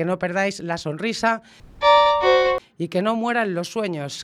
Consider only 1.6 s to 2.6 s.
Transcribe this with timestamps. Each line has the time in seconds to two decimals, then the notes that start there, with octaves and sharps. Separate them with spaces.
1.82 D5 A#5
2.21 F#4 C5